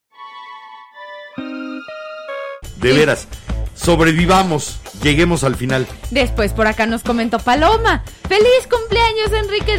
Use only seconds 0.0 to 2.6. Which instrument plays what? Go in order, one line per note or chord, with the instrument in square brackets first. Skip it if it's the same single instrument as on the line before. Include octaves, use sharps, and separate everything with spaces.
[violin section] A5 B5 C#6
D5 B5 A6
[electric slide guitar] C4 D#4 [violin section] D#6 F6
[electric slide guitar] D#5
[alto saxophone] C#5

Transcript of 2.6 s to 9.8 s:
De Sí. veras. Sobrevivamos. Lleguemos al final. Después por acá nos comentó Paloma. Feliz cumpleaños, Enrique.